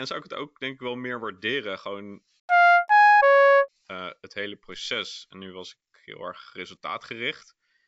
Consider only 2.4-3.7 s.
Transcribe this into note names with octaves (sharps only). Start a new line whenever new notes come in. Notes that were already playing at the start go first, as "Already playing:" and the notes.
F5
G#5
C#5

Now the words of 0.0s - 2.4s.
En zou ik het ook denk ik wel meer waarderen. Gewoon